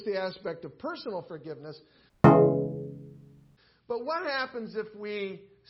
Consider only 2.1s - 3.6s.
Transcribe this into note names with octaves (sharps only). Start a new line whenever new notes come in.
C#3 E3 G#3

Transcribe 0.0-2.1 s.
the aspect of personal forgiveness,